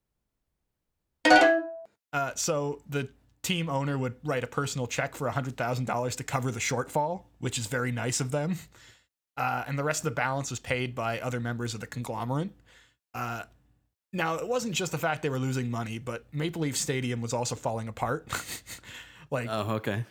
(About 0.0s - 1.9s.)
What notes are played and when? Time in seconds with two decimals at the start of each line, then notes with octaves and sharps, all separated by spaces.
1.25 D#4
1.30 F#5
1.36 G4
1.41 E4